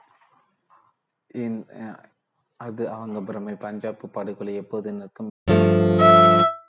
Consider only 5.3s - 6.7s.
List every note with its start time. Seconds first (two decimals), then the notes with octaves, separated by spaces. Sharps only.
5.48 G2 F3 A3
6.00 E5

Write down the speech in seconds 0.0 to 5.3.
அது அவங்க பிரமை பஞ்சாப் படுகொலை எப்போது நிற்கும்?